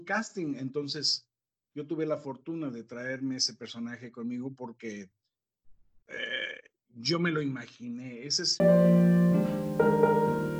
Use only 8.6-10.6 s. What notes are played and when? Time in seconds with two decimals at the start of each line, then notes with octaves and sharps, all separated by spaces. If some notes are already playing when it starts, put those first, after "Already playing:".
Already playing: F3 A#3 F4 G4 D5
8.68 C5
8.84 F3 A#3 F4
9.32 D#3 G#3 D4 G4
9.80 D#3 G#3 D4 G4 A#4
10.03 A#4
10.27 D#3 G3 A#3 F4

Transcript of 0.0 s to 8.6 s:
casting. Entonces yo tuve la fortuna de traerme ese personaje conmigo porque eh, yo me lo imaginé. Esa es